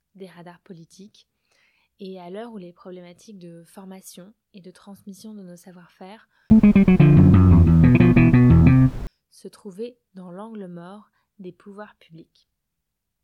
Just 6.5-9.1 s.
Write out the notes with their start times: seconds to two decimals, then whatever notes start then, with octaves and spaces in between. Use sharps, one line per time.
6.51 A3
6.63 G#3
6.75 G3
6.88 F#3
7.00 D3 F3
7.16 F#2
7.33 F#2
7.51 E2
7.67 E2
7.83 B2
7.95 E3
8.00 B2 F3
8.16 B2 E3
8.33 B2
8.50 E2
8.66 C3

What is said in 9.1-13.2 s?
se trouvaient dans l'angle mort des pouvoirs publics.